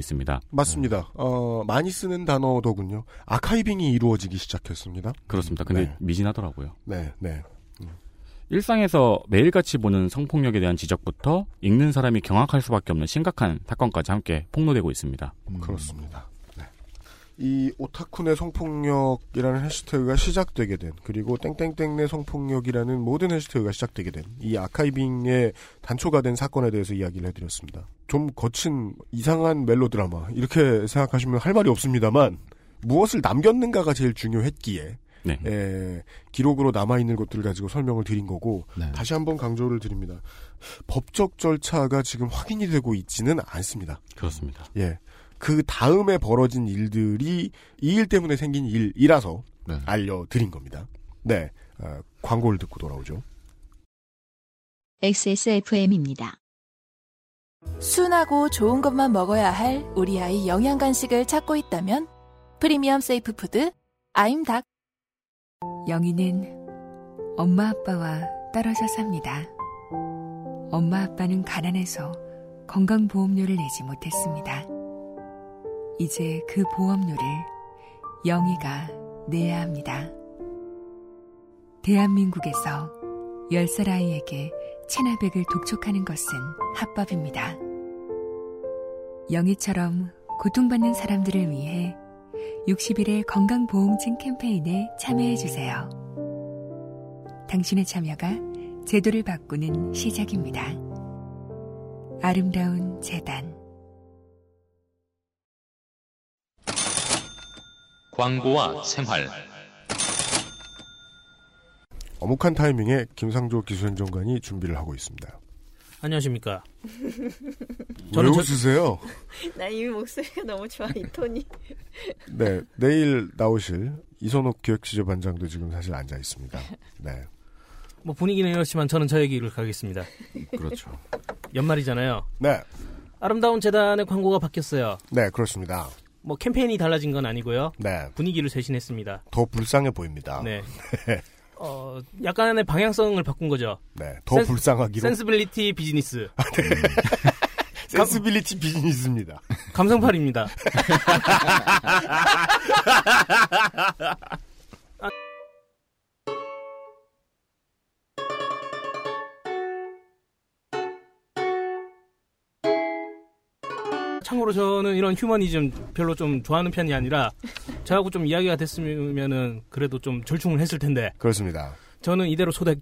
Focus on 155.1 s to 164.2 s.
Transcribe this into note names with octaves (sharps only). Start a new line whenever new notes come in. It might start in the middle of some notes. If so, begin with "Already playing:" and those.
Already playing: B4 D5
A4 C#5
C#5
D5
C#5
D5
C#5
D5
C#5
D5
A4 C#5
F#4 A4
F#4 A4
F#4 A4
E4 G#4
C#5
B4
A4
G#4
D4 F#4